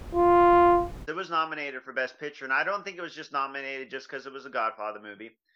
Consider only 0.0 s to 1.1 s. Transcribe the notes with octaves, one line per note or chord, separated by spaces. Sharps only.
F4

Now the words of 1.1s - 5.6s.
It was nominated for Best Picture, and I don't think it was just nominated just because it was a Godfather movie.